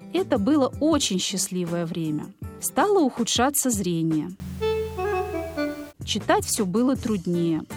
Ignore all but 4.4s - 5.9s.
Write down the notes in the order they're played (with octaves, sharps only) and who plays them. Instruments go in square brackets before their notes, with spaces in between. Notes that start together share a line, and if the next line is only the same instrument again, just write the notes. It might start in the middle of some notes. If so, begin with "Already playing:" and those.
Already playing: [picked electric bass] E2 C#3 F#3
[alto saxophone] A4
F#4
G#4
F#4
E4
D4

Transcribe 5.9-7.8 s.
Читать все было труднее.